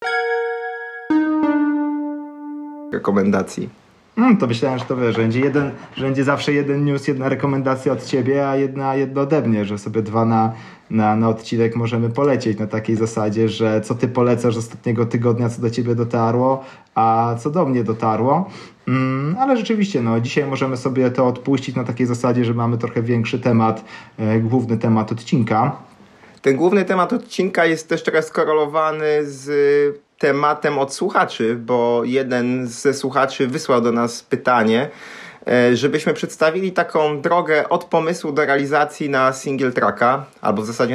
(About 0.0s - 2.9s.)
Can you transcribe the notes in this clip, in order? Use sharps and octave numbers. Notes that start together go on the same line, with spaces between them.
A#4 F#5 G#6
D#4
D4